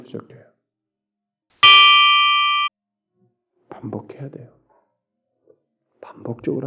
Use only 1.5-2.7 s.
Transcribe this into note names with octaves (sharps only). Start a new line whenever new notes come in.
D6 B6 D7 D#7 F7 G7